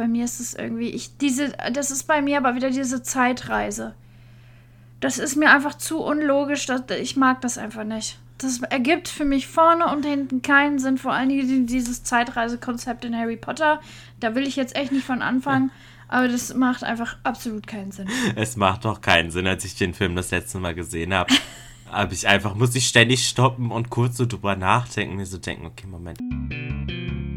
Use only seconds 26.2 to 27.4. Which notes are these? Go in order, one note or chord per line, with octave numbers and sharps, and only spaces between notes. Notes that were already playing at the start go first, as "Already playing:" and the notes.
Already playing: B3
C#2
B2 D3
C#2
B2 F3
C#2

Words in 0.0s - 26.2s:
bei mir ist es irgendwie, ich, diese, das ist bei mir aber wieder diese Zeitreise. Das ist mir einfach zu unlogisch. Das, ich mag das einfach nicht. Das ergibt für mich vorne und hinten keinen Sinn. Vor allen Dingen dieses Zeitreisekonzept in Harry Potter. Da will ich jetzt echt nicht von anfangen. Aber das macht einfach absolut keinen Sinn. Es macht doch keinen Sinn, als ich den Film das letzte Mal gesehen habe. habe ich einfach, muss ich ständig stoppen und kurz so drüber nachdenken, mir so denken, okay, Moment,